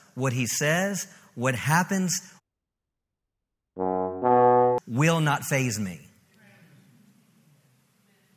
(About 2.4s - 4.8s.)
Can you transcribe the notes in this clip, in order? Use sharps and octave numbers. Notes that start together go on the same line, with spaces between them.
F#2
B2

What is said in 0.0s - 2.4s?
what he says, what happens